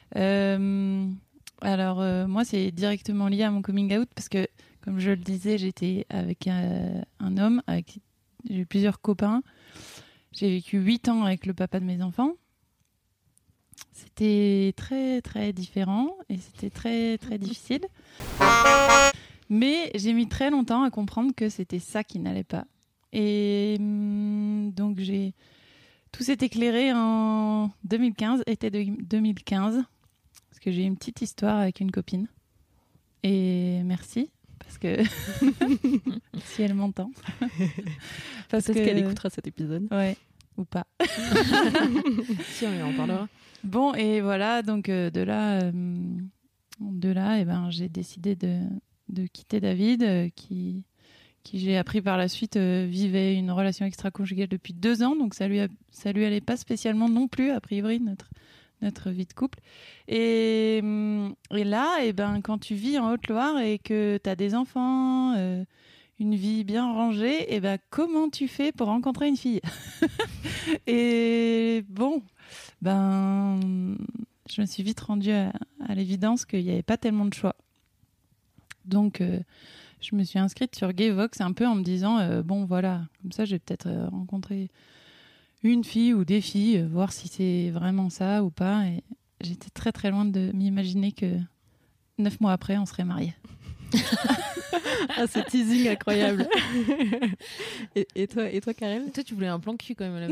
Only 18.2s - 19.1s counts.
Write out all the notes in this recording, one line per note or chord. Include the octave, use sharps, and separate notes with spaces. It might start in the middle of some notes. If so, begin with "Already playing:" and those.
C#3 G3 A#3
A#3 C#4
A#3 C#4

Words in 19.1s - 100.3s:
Mais j'ai mis très longtemps à comprendre que c'était ça qui n'allait pas. Et hum, donc j'ai tout s'est éclairé en 2015, été de 2015, parce que j'ai eu une petite histoire avec une copine. Et merci parce que si elle m'entend, parce qu'elle écoutera cet épisode. ouais ou pas. Si, on en parlera. Bon, et voilà, donc euh, de là, euh, de là, eh ben, j'ai décidé de, de quitter David, euh, qui, qui j'ai appris par la suite euh, vivait une relation extra-conjugale depuis deux ans, donc ça lui, a- ça lui allait pas spécialement non plus, a priori, notre, notre vie de couple. Et, hum, et là, et ben, quand tu vis en Haute-Loire et que tu as des enfants, euh, une vie bien rangée, et ben, comment tu fais pour rencontrer une fille? Et bon, ben, je me suis vite rendue à, à l'évidence qu'il n'y avait pas tellement de choix. Donc, euh, je me suis inscrite sur Gayvox un peu en me disant, euh, bon, voilà, comme ça, je vais peut-être euh, rencontrer une fille ou des filles, euh, voir si c'est vraiment ça ou pas. Et j'étais très très loin de m'imaginer que neuf mois après, on serait mariés. Ah, ce teasing incroyable. et, et toi, et toi, Karel Toi, tu voulais un plan cul quand même